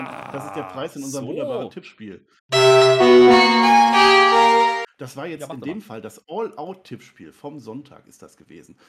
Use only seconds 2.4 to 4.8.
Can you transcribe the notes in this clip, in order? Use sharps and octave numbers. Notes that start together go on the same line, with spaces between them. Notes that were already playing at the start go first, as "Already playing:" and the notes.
C3 E5
B3 F#4
A#3 F#4
G#5
G4 G#4
A#4 F5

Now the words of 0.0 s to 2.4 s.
Ah, das ist der Preis in unserem so. wunderbaren Tippspiel.